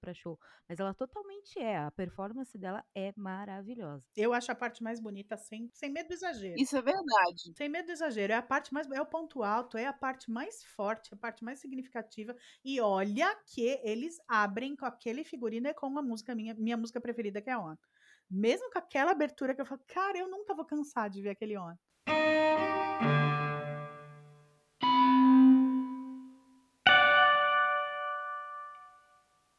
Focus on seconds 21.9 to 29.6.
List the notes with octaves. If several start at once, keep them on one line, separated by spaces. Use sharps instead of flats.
D#4
G4
D3
C4 B5
D5 F#5